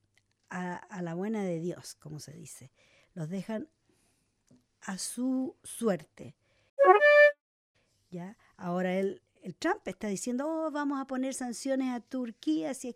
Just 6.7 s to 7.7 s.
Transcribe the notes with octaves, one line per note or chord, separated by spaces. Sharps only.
C#5
F#4
G#4
D5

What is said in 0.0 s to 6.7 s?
a, a la buena de Dios, como se dice. Los dejan a su suerte.